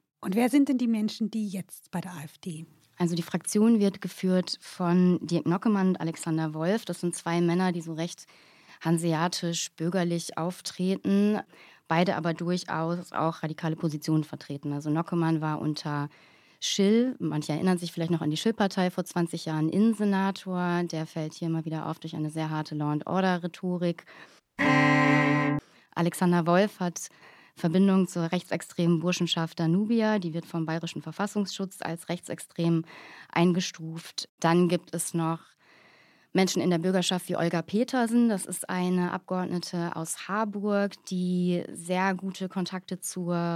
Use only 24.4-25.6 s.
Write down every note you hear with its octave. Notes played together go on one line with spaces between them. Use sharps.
D3 C4